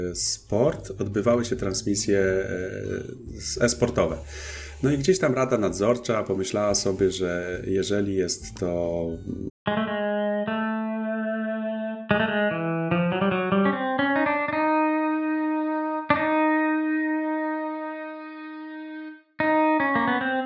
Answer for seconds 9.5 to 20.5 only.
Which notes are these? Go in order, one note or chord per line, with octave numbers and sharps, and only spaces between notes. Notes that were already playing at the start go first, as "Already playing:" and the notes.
G#3
A3
G#3
A3
G#3
A3
G#3
E3
F3
F#3
G3
F#3
G3
C#4
C4
C#4
D#4
D4
D4
D#4
D4
D#4
D#4
C#4
A#3
B3
C4